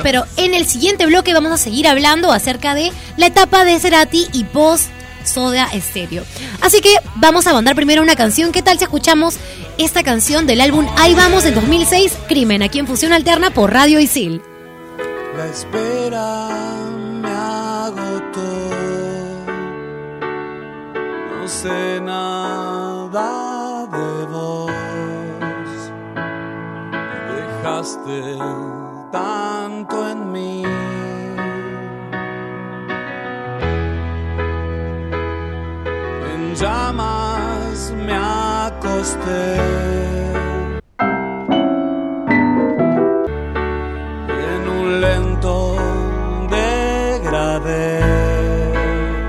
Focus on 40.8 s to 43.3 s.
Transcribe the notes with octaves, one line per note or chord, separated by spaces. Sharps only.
C2 F5 F#5 E6 G6 C7
F2 C#4 E4 F#5 F#7
E2 A2 D4 B6
C4 D4 D#4 A#4
B2 E3 E4
E4 F#4 G4 B4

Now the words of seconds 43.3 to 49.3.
en un lento degradé.